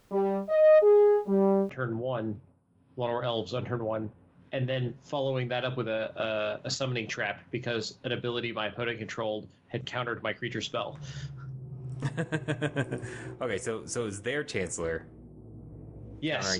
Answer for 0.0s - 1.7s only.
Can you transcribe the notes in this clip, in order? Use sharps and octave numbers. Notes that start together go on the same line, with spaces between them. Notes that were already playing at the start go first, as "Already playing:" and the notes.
G3
D#5
G#4
G3